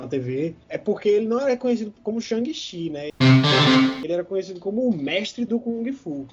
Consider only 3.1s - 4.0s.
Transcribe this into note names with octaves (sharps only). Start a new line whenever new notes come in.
C3
D3
C3
D3
C3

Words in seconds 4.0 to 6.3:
Ele era conhecido como o mestre do Kung Fu.